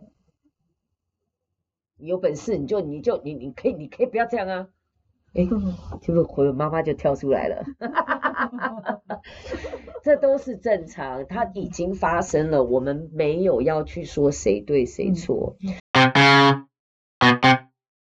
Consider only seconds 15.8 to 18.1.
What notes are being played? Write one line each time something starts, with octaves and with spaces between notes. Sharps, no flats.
C3
C#3
B2
C3